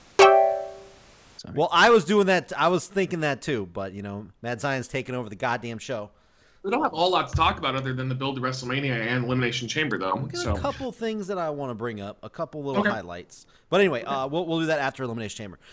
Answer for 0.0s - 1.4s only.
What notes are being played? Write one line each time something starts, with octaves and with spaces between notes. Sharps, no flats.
G4 C#5 D5 E5 G5